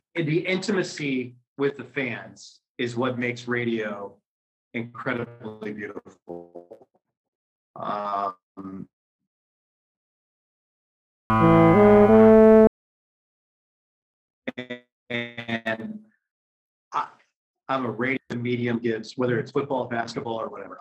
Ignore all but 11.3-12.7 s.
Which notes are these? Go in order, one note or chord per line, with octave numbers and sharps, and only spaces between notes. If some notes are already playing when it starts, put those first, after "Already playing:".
Already playing: A2
E3
G#3
A3